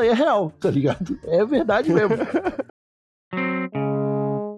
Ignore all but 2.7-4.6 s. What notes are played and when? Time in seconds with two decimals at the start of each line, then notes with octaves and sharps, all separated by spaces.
3.33 F#3 C4
3.75 C#3 G#3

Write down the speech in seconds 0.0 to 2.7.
aí é real, tá ligado? É verdade mesmo.